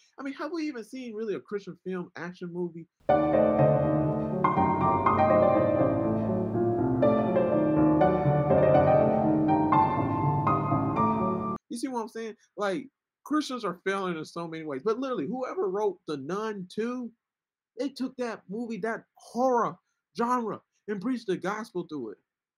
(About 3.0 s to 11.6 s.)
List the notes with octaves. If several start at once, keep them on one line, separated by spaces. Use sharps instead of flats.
D#2 D5 F#5
A3 C5 D#5
D3 C5 D#5
D#2
A3
F#3
C6
F#2 G5 A#5
G1 A#5 D6
A3 C6 D#6
D#5 G5
F#3 C5 D#5
D5
A2 C5
A1 C5
A3
F#3
A#2
C2
A3 D5
D5
F#3
C5
D#3 D5
D#2
F#3 D5 F#5
D3
F#2 C5 D#5
D5
C5 D#5
F#1 D5 F#5
D#5 G5
A3
D#3
G2 G5 A#5
G1 A5 C6
A1
D3
G2 C6 D#6
A1
A3 A#5 D6
F#3